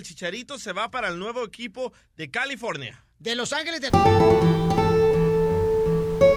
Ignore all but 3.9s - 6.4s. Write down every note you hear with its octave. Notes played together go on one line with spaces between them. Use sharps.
G4
G2 A4
E4
F#4
E3 G4
G4
G2 A4
E3
F#2
E3
C#5